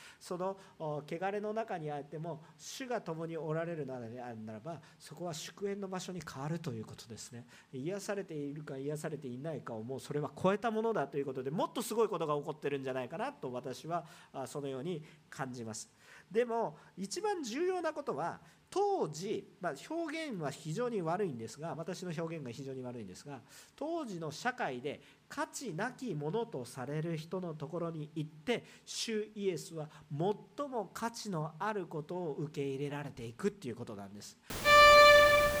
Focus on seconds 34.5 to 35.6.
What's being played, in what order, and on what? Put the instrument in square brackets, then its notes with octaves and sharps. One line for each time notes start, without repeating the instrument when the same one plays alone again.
[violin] D5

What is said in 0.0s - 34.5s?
その汚れの中にあっても主が共におられるならばそこは祝宴の場所に変わるということですね。癒されているか癒されていないかをもうそれは超えたものだということでもっとすごいことが起こってるんじゃないかなと私はそのように感じます。でも一番重要なことは当時、まあ、表現は非常に悪いんですが私の表現が非常に悪いんですが当時の社会で価値なきものとされる人のところに行って主イエスは最も価値のあることを受け入れられていくっていうことなんです。